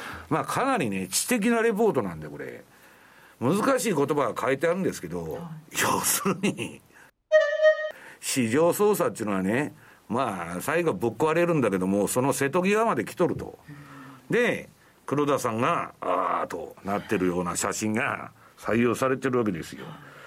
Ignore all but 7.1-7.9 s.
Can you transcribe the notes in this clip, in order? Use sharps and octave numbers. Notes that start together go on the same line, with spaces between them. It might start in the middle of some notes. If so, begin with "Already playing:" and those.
D#5
D5
D#5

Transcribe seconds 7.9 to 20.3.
市場操作っていうのはね、まあ、最後ぶっ壊れるんだけども、その瀬戸際まで来とると。で、黒田さんが、ああとなってるような写真が採用されてるわけですよ。